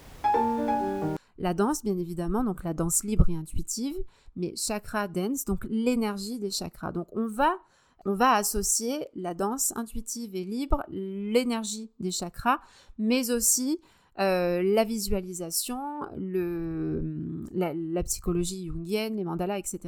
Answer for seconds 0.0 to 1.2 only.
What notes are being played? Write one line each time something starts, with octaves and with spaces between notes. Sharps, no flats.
G#5
A#3 A5
D4
G#5
G3
D#3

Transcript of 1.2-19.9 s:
La danse, bien évidemment, donc la danse libre et intuitive, mais chakra dance, donc l'énergie des chakras. Donc on va on va associer la danse intuitive et libre, l'énergie des chakras, mais aussi euh, la visualisation, le, la, psychologie jungienne, les mandalas, etc.